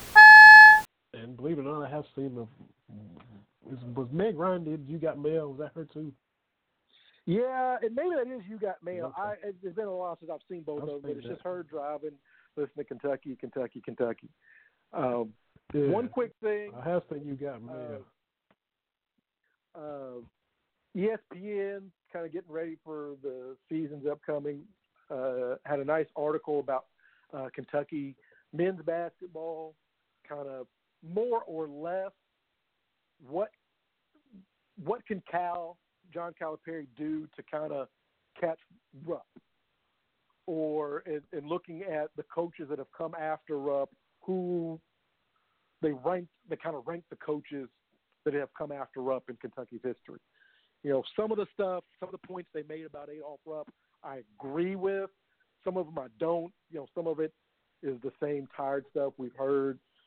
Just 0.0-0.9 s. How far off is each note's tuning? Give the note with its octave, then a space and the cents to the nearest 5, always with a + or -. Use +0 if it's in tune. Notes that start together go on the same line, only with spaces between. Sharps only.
A5 -45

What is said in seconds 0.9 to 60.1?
and believe it or not, I have seen the. Was Meg Ryan did You Got Mail? Was that her too? Yeah, and maybe that is You Got Mail. Okay. I it's been a while since I've seen both of them, but it's that. just her driving, listening to Kentucky, Kentucky, Kentucky. Um, yeah. One quick thing. I have seen You Got Mail. Uh, uh, ESPN kind of getting ready for the season's upcoming. Uh, had a nice article about uh, Kentucky men's basketball, kind of more or less what what can Cal John Calipari do to kind of catch Rupp, or in, in looking at the coaches that have come after Rupp, who they ranked they kind of ranked the coaches that have come after Rupp in Kentucky's history. You know, some of the stuff, some of the points they made about Adolph Rupp, I agree with. Some of them I don't. You know, some of it is the same tired stuff we've heard.